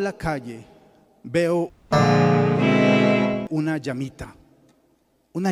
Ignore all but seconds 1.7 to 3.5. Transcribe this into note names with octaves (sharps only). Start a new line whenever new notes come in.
A#2 D3 F3 G#3
B2 G#3 C4 E4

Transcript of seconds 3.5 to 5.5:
una llamita, una